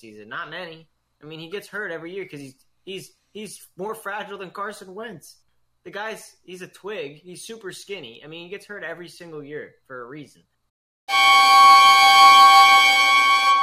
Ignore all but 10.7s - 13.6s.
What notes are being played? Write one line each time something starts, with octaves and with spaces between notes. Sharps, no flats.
G5 C#6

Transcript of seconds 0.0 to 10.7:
season? Not many. I mean, he gets hurt every year because he's he's he's more fragile than Carson Wentz. The guy's he's a twig. He's super skinny. I mean, he gets hurt every single year for a reason.